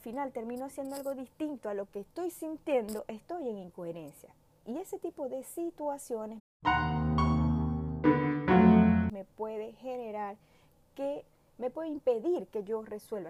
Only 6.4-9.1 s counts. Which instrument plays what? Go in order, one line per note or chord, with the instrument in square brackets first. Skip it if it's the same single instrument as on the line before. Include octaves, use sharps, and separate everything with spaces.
[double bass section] D#2 C3 [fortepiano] F#5 A#5 C6
[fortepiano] C#6
D3 B3
[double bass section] F2 A3 [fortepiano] F#3 F4 F#4